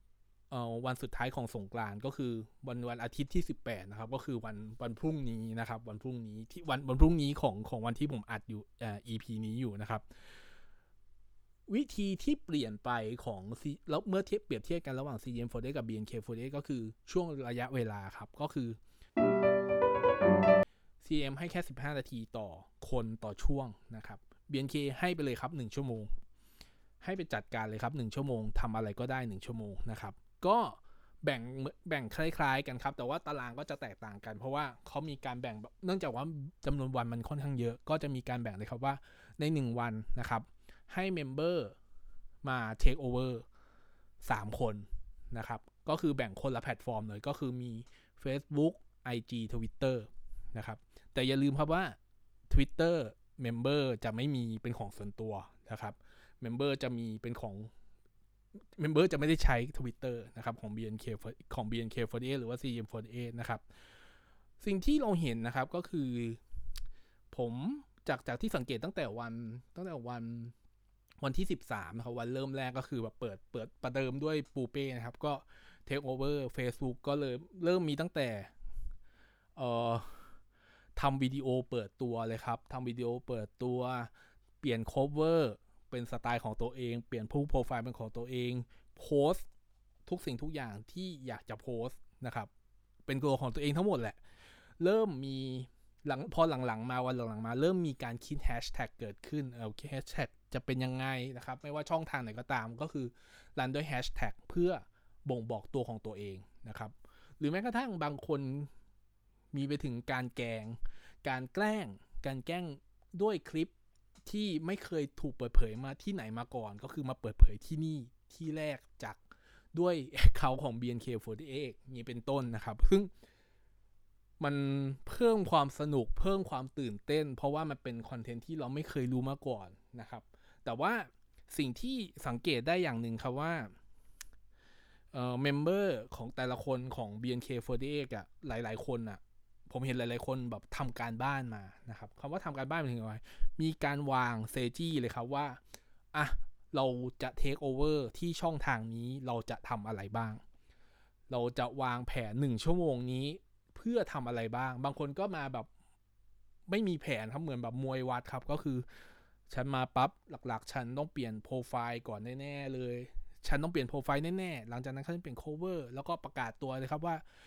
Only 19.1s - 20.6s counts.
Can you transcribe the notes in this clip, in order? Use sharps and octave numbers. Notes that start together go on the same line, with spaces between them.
B2 G3 E5
D5
D5
B4
C#5
B4
C#5
G2 F#3 D5
E5
D5